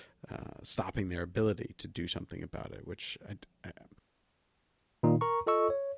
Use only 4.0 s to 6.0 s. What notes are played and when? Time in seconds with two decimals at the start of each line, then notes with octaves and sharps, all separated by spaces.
5.03 A#2 D#3 D#4
5.21 A#4 A#5 C#6
5.47 F4 A4 D#5 C#6 E6
5.70 C#5